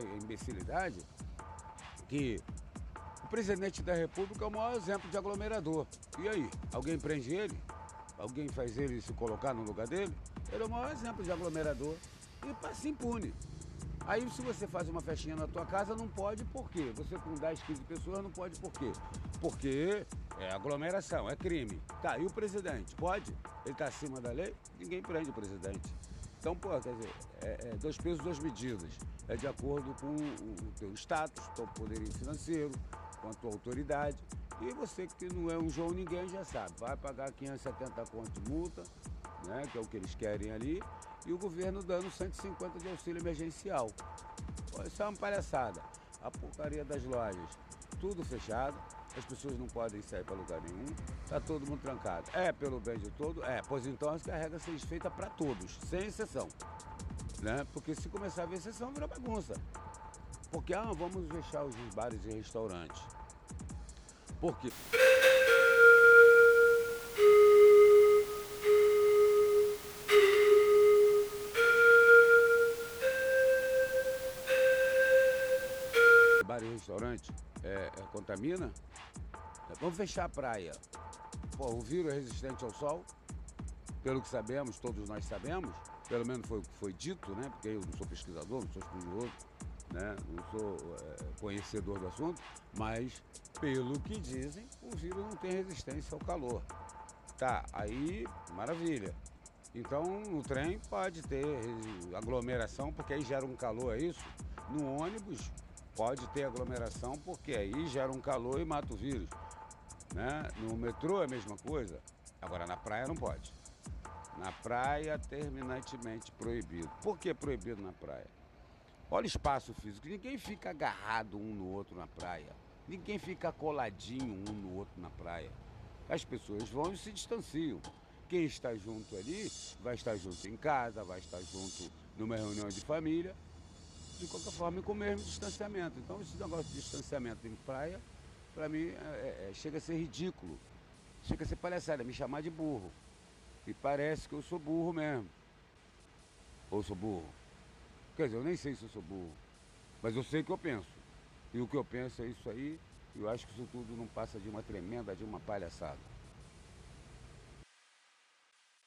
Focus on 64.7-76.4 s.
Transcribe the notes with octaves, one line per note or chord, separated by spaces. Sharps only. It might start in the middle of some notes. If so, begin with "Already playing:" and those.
A#4
C5
C5
A#4
G#4
G#4
G#4
G4
G#4
A#4
C5
C5
A#4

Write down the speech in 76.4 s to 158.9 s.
bar e restaurante é, é, contamina? Vamos fechar a praia. Pô, o vírus é resistente ao sol, pelo que sabemos, todos nós sabemos, pelo menos foi o que foi dito, né? Porque eu não sou pesquisador, não sou estudioso, né? não sou é, conhecedor do assunto, mas pelo que dizem, o vírus não tem resistência ao calor. Tá, aí maravilha. Então no trem pode ter aglomeração, porque aí gera um calor, é isso? No ônibus pode ter aglomeração, porque aí gera um calor e mata o vírus. Né? No metrô é a mesma coisa. Agora na praia não pode. Na praia, terminantemente proibido. Por que proibido na praia? Olha o espaço físico. Ninguém fica agarrado um no outro na praia. Ninguém fica coladinho um no outro na praia. As pessoas vão e se distanciam. Quem está junto ali vai estar junto em casa, vai estar junto numa reunião de família, de qualquer forma com o mesmo distanciamento. Então esse negócio de distanciamento em praia, para mim, é, é, é, chega a ser ridículo. Chega a ser palhaçada, me chamar de burro. E parece que eu sou burro mesmo. Ou sou burro. Quer dizer, eu nem sei se eu sou burro, mas eu sei o que eu penso. E o que eu penso é isso aí, e eu acho que isso tudo não passa de uma tremenda, de uma palhaçada.